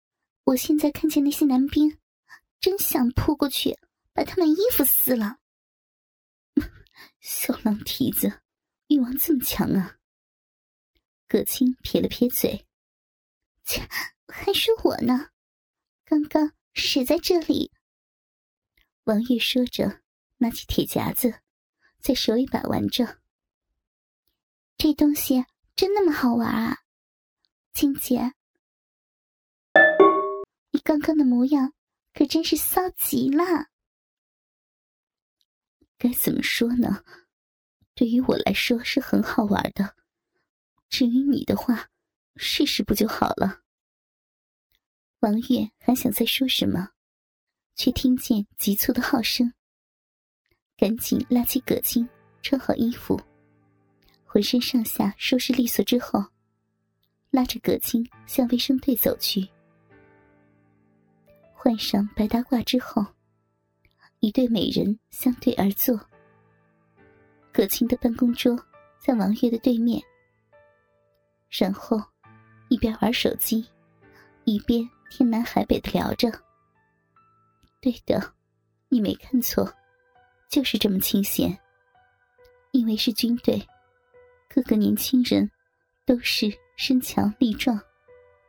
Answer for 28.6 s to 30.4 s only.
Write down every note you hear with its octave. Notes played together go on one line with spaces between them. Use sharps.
D#5
G4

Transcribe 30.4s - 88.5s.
你刚刚的模样可真是骚极了。该怎么说呢？对于我来说是很好玩的，至于你的话，试试不就好了？王月还想再说什么，却听见急促的号声，赶紧拉起葛青，穿好衣服，浑身上下收拾利索之后，拉着葛青向卫生队走去。换上白大褂之后，一对美人相对而坐。葛青的办公桌在王月的对面，然后一边玩手机，一边。天南海北的聊着，对的，你没看错，就是这么清闲。因为是军队，各个年轻人都是身强力壮，